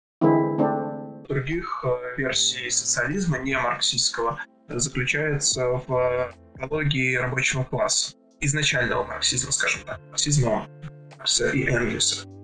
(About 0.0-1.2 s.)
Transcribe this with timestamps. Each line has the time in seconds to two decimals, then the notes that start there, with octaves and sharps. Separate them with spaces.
0.21 D3 E3 G#3 C4 E4
0.58 A3 C4 D4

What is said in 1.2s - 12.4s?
других э, версий социализма, не марксистского, заключается в экологии рабочего класса. Изначального марксизма, скажем так, марксизма Маркса и Энгельса.